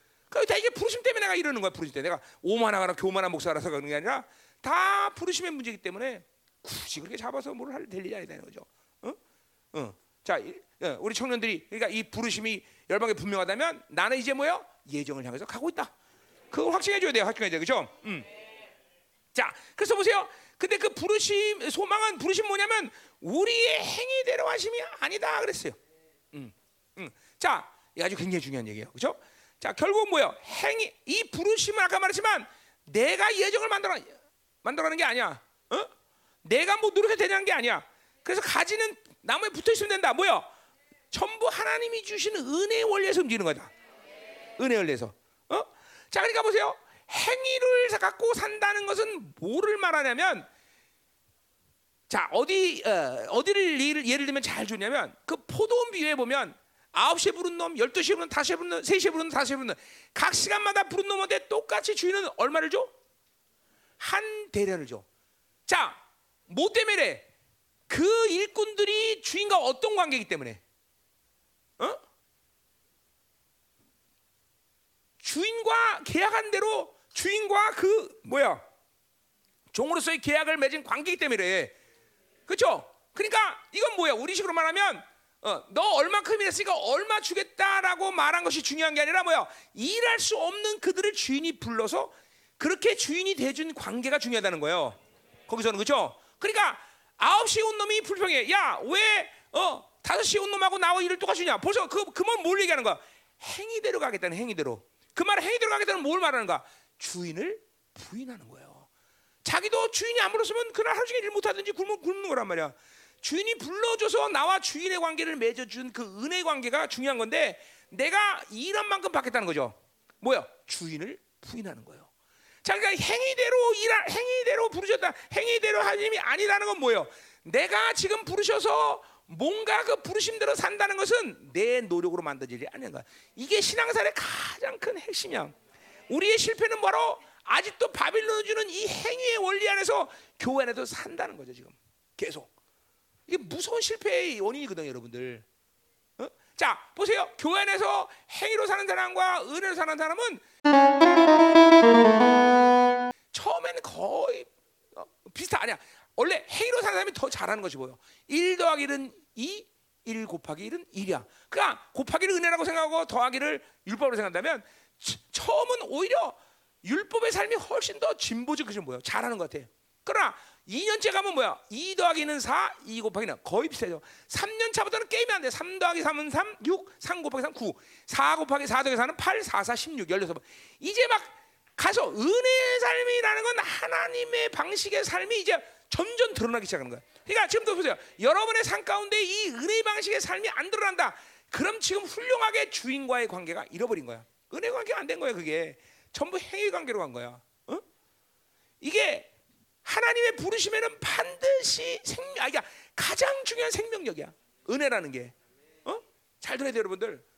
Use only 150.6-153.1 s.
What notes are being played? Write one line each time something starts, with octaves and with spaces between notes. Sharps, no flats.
D4
C#4
E4
F4
E4
D#4
E4
E4
E4
A#3
A#3
A3
B3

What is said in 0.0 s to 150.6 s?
그러니까 다 이게 부르심 때문에 내가 이러는 거야. 부르심 때문에 내가 오만하거나 교만한 목사라서 그러는 게 아니라 다 부르심의 문제이기 때문에 굳이 그렇게 잡아서 뭘 할 될 일이 아니다는 거죠. 어? 어. 자, 이- 어, 우리 청년들이 그러니까 이 부르심이 열방에 분명하다면 나는 이제 뭐요? 예정을 향해서 가고 있다. 그걸 확증해 줘야 돼요. 확증해야 돼. 그죠? 음. 자, 그래서 보세요. 근데 그 부르심 소망은 부르심 뭐냐면 우리의 행위대로 하심이 아니다 그랬어요. 음. 음. 자, 이 아주 굉장히 중요한 얘기예요. 그죠? 자, 결국 뭐예요? 행위 이 부르심은 아까 말했지만 내가 예정을 만들어 만들어가는 게 아니야. 어? 내가 뭐 노력해도 되냐는 게 아니야. 그래서 가지는 나무에 붙어 있으면 된다. 뭐야? 전부 하나님이 주시는 은혜의 원리에서 움직이는 거다. 은혜 원리에서. 어? 자, 그러니까 보세요. 행위를 갖고 산다는 것은 뭐를 말하냐면 자, 어디 어, 어디를 예를, 예를 들면 잘 주냐면 그 포도원 비유에 보면 9시에 부른 놈, 12시에 부른 놈, 5시에 부른 놈, 3시에 부른 놈, 5시에 부른 놈. 각 시간마다 부른 놈한테 똑같이 주인은 얼마를 줘? 한 대련을 줘. 자, 뭐 때문에? 그 일꾼들이 주인과 어떤 관계이기 때문에? 어? 주인과 계약한 대로 주인과 그 뭐야 종으로서의 계약을 맺은 관계이기 때문에 그렇죠? 그러니까 이건 뭐야? 우리식으로 말하면 어, 너 얼마큼 일했으니까 얼마 주겠다라고 말한 것이 중요한 게 아니라 뭐야? 일할 수 없는 그들을 주인이 불러서 그렇게 주인이 대준 관계가 중요하다는 거예요. 거기서는 그렇죠? 그러니까 아홉 시에 온 놈이 불평해. 야, 왜 어, 다섯 시에 온 놈하고 나와 일을 똑같이 주냐? 벌써 그 그만 뭘 얘기하는 거야? 행위대로 가겠다는 행위대로. 그 말은 행위대로 가겠다는 뭘 말하는가? 주인을 부인하는 거예요. 자기도 주인이 안 불렀으면 그날 하루 종일 일 못하든지 굶는, 굶는 거란 말이야. 주인이 불러줘서 나와 주인의 관계를 맺어준 그 은혜 관계가 중요한 건데 내가 일한 만큼 받겠다는 거죠. 뭐야? 주인을 부인하는 거예요. 자, 그러니까 행위대로 일하, 행위대로 부르셨다. 행위대로 하나님이 아니라는 건 뭐예요? 내가 지금 부르셔서 뭔가 그 부르심대로 산다는 것은 내 노력으로 만들어질 일이 아닌 거야. 이게 신앙생활의 가장 큰 핵심이야. 우리의 실패는 바로 아직도 바빌론을 주는 이 행위의 원리 안에서 교회 안에도 산다는 거죠, 지금. 계속. 이게 무서운 실패의 원인이거든요, 여러분들. 어? 자, 보세요. 교회 안에서 행위로 사는 사람과 은혜로 사는 사람은